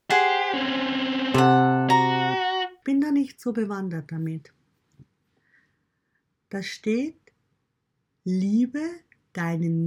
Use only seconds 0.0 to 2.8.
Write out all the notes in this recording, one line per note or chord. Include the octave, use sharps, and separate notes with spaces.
G4 G#4 C5 F#5
C4 C#4
C3 A4 F#5
F#4 A#5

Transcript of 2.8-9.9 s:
bin da nicht so bewandert damit. Da steht, liebe deinen